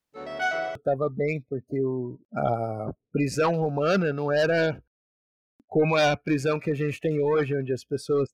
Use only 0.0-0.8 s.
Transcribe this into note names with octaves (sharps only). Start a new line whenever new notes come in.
D2 C#3 F#3 B3 A4
E5
F#5
C#3 E3 E5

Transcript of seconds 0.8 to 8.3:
estava bem, porque o, a prisão romana não era como a prisão que a gente tem hoje, onde as pessoas